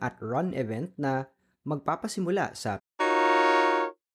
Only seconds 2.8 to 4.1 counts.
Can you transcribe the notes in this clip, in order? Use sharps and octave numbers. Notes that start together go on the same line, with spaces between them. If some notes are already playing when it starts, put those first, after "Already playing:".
D#4 F4 F#4 A#4 C#5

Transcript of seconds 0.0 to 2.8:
at run event na magpapasimula sa